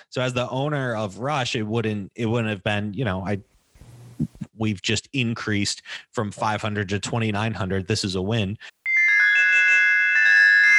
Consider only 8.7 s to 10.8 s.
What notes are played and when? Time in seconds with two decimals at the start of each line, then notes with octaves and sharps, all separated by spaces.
8.86 C7
8.97 A6
9.08 G#6
9.20 F#6
9.35 E7
9.53 E7
9.68 E7
10.16 A6
10.26 G#6
10.36 A6
10.64 C7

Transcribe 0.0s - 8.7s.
So as the owner of Rush, it wouldn't, it wouldn't have been, you know, I we've just increased from 500 to 2900 this is a win.